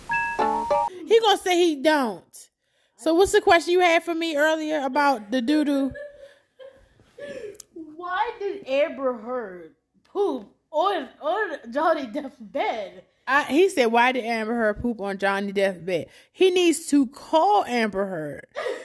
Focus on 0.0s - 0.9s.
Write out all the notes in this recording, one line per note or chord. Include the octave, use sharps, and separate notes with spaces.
A#5 G#6 E7
A3 D4 A4 G#5
A#5
D5 G#5 A#5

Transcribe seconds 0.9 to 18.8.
He gonna say he don't. So, what's the question you had for me earlier about the doo doo? Why did Amber Heard poop on on Johnny Depp's bed? I, he said, "Why did Amber Heard poop on Johnny Depp's bed?" He needs to call Amber Heard,